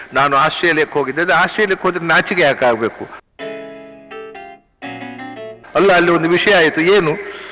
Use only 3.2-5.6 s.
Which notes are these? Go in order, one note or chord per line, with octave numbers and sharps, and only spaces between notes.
C#3 E3 G#3 A4 B4
G4 A4
F4 G4
A#2 F#3 B3 C#4
B3 C#4
C4 D4
A3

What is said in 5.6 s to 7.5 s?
ಅಲ್ಲ, ಅಲ್ಲಿ ಒಂದು ವಿಷಯ ಆಯಿತು. ಏನು?